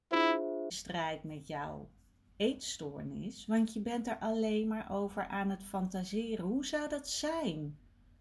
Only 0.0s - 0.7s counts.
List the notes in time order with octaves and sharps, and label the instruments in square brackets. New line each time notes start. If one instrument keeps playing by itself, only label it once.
[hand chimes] D4 F4 G#4 C5 E5 [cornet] E4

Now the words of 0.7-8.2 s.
strijd met jouw eetstoornis, want je bent er alleen maar over aan het fantaseren. Hoe zou dat zijn?